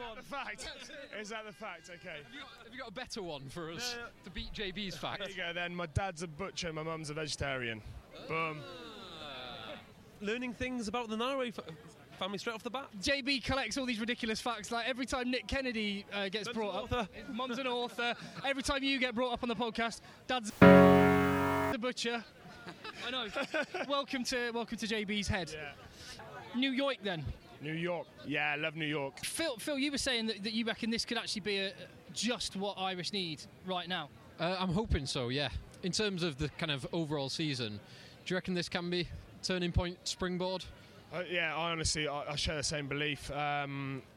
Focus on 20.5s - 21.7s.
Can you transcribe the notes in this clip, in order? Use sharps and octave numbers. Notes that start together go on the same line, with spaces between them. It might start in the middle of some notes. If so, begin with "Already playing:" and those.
F#2 C#3 F#3 C#4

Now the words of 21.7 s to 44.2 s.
a butcher. I know. welcome to welcome to JB's head. New York, then. New York. Yeah, I love New York. Phil, Phil, you were saying that, that you reckon this could actually be a, just what Irish need right now. Uh, I'm hoping so, yeah. In terms of the kind of overall season, do you reckon this can be turning point springboard? Uh, yeah, I honestly, I, I share the same belief. Um,